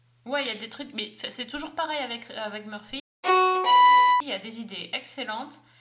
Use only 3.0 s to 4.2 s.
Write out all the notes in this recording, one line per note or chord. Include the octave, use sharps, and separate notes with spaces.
F#4
B5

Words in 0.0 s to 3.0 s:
Ouais, il y a des trucs, mais c'est toujours pareil avec, avec Murphy.